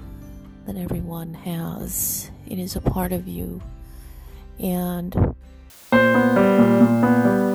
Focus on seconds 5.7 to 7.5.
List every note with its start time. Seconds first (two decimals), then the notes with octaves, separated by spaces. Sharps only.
5.92 A#2 C5
6.14 B3
6.36 G3
6.58 A#2
6.80 A#2
7.03 B3
7.25 G3